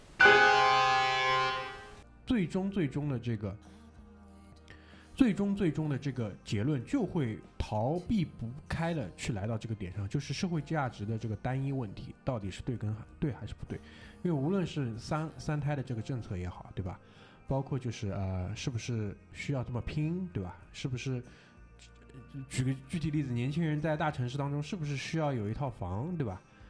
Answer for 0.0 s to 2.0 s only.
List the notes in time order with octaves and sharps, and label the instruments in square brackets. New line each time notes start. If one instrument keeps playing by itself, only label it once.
[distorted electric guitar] G4 C5 [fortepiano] G#4 F#6